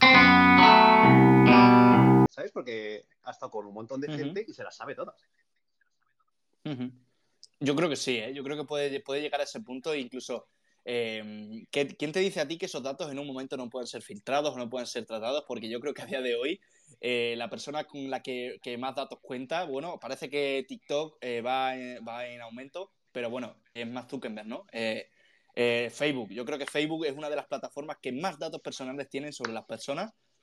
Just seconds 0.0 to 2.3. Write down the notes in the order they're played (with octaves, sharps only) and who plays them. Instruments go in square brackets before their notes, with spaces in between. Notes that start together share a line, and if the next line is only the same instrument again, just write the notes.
[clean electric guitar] C4
F#2 B3
F#3 A3
C2
B2
G3
C2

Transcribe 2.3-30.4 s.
¿sabes? Porque ha estado con un montón de gente y se las sabe todas. Yo creo que sí, ¿eh? yo creo que puede, puede llegar a ese punto e incluso eh, ¿Quién te dice a ti que esos datos en un momento no pueden ser filtrados o no pueden ser tratados? Porque yo creo que a día de hoy eh, la persona con la que, más datos cuenta, bueno, parece que TikTok eh, va, en, aumento, pero bueno, es más Zuckerberg, ¿no? Facebook, yo creo que Facebook es una de las plataformas que más datos personales tienen sobre las personas